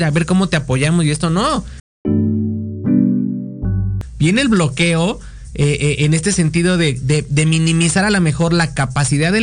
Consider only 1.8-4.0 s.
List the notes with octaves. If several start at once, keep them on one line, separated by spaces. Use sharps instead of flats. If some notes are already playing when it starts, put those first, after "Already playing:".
G2 E3 A3 D4 F#4
C3 E3 G3 B3 D4
G1 G2 F#3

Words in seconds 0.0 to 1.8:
A ver cómo te apoyamos y esto, no.